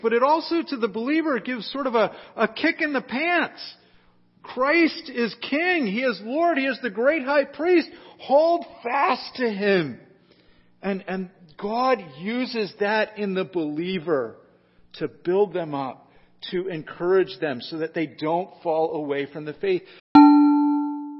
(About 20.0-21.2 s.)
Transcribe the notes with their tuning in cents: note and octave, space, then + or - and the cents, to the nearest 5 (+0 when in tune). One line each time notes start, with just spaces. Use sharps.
D4 -10 A5 +0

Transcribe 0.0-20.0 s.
but it also to the believer gives sort of a, a kick in the pants. Christ is king, he is Lord, he is the great high priest. Hold fast to him. And and God uses that in the believer to build them up, to encourage them so that they don't fall away from the faith.